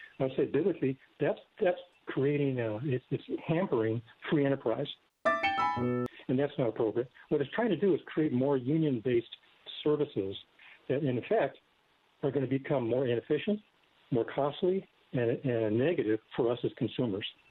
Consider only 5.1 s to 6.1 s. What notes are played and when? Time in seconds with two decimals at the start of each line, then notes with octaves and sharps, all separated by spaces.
5.25 E5 D6 A6
5.43 G5 C#7 E7 G7
5.58 G#5 B5 E6
5.76 B2 B3